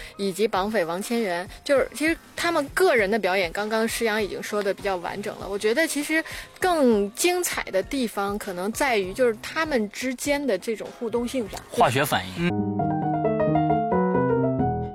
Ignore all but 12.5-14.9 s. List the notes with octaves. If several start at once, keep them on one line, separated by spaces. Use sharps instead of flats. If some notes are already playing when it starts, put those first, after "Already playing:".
Already playing: G#2 F#5
G3
D#3 F5
G5
D#3 F#5
F5
A3 E5
D#5
D#3
F5
A3 F5
F#3 B4
C3 B4
A#4
C3
E5
E1 F#5